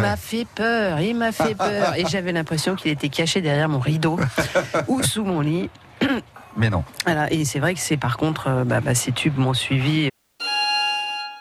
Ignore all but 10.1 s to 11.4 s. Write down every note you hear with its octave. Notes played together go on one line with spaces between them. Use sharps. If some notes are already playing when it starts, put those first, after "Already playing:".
G#5 F6